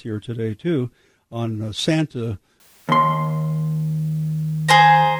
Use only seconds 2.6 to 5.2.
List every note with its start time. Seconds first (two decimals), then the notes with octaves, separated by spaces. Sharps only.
2.89 D#2 C6
4.68 G#4 C5 A#5